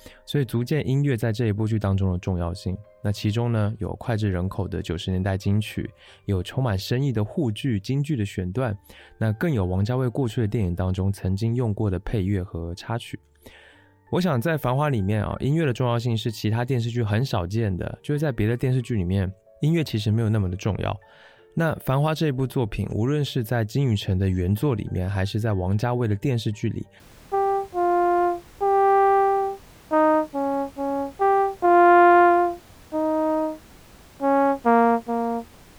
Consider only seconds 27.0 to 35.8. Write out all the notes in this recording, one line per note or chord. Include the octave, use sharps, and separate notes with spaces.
G4
F4
G4
D#4
C#4
C#4
G4
F4
D#4
C#4
A#3
A#3